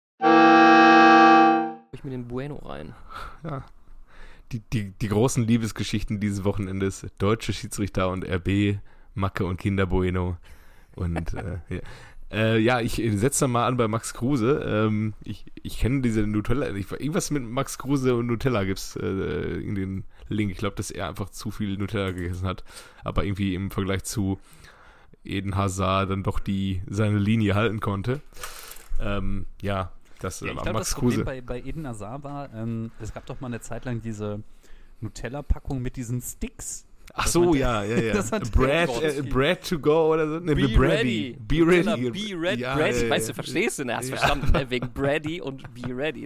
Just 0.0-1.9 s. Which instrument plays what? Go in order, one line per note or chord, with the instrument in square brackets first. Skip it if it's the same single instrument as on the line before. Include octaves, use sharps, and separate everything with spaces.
[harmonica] E3 A#3 G5